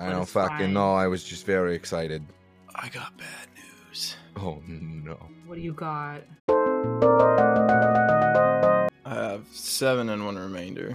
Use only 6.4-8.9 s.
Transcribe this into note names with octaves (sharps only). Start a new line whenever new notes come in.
D#4 A4 C5
C4
A#2
C4 A#4 D5
A#2 C5 D#5
A3 D5 F#5
A3 D#5
A#2 F#5
D#5
A3 F#5
D#3 D#5
F#5
D#3
C5 D#5
C4
F#3 C5 D#5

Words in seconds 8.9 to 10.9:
I have seven and one remainder.